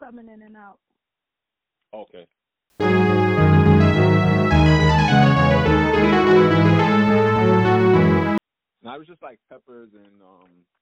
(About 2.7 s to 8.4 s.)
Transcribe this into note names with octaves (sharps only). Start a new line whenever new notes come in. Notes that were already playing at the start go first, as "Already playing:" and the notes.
G#2 F#3 G#4
G#2 F#3
F#2 D#3 G#3
F#2 D#3 G#3 G#4
E5
G#2 D#3 F#3
G#2 D#3 F#3
D#2 D#3 G#3 G#5
B5
D#2 D#3 G#3 B5
A5
G#5
E2 C#3 G#3 F#5
C#5
E2 C#3 G#3 C#5
B4
D#2 D#3 G#3 A4
D#2 D#3 G#3 G#4
E4
F#4
G#2 E3 G#3 F#4
E4
G#2 E3 G#3 E4
G#4
A2 G#3 A4
A2 G#3
A2 F#3
A2 F#3 F#4
F#4
F#2 E3 G#3 E4
G#3